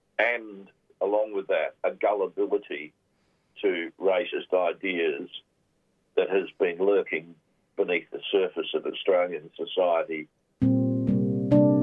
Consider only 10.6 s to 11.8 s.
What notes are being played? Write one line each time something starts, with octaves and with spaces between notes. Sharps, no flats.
A#2 G3 A#3 C4
C3 G3 A#3
C3 G3 A#3 D4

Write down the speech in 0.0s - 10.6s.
and along with that, a gullibility to racist ideas that has been lurking beneath the surface of Australian society